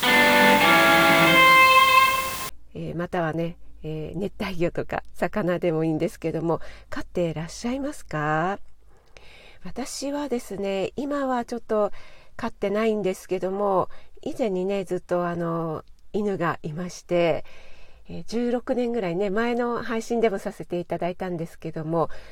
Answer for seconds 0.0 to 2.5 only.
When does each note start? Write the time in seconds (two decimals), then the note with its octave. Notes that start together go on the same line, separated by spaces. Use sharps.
0.03 B3 D4
0.61 E3 C#4
1.27 C5